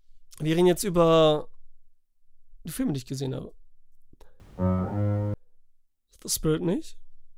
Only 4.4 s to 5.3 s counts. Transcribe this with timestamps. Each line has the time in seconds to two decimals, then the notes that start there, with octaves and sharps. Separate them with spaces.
4.58 F#2
4.88 G#2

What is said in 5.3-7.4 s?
The Spirit nicht.